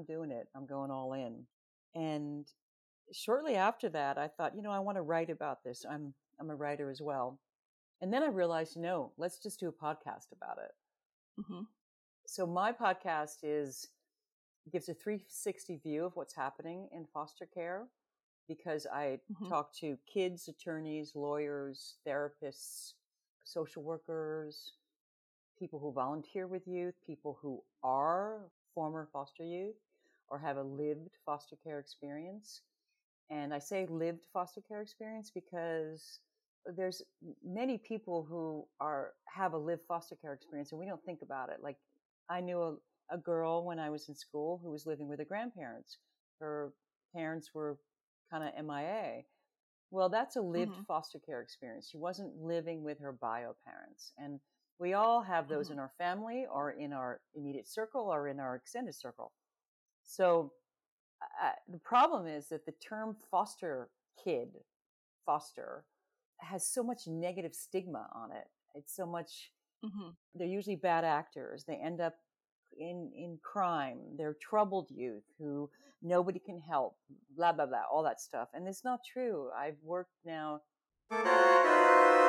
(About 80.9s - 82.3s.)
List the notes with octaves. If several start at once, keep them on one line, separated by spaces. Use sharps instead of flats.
A3 A#3 A4 D6
F4 F#4 C5 C#5 A#5 F#6
D#4 F4 F#4 B4 C5 E5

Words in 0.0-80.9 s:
doing it. I'm going all in. And shortly after that, I thought, you know, I want to write about this. I'm I'm a writer as well. And then I realized, no, let's just do a podcast about it. hmm So my podcast is gives a 360 view of what's happening in foster care because I Mhm. talk to kids, attorneys, lawyers, therapists, social workers, people who volunteer with youth, people who are former foster youth or have a lived foster care experience. And I say lived foster care experience because there's many people who are have a lived foster care experience and we don't think about it. Like I knew a, a girl when I was in school who was living with her grandparents. Her parents were kind of MIA. Well, that's a lived Mhm. foster care experience. She wasn't living with her bio parents. And we all have those Mhm. in our family or in our immediate circle or in our extended circle. So uh, the problem is that the term foster kid, foster, has so much negative stigma on it. It's so much hmm they're usually bad actors. They end up in in crime. They're troubled youth who nobody can help. Blah blah blah, all that stuff. And it's not true. I've worked now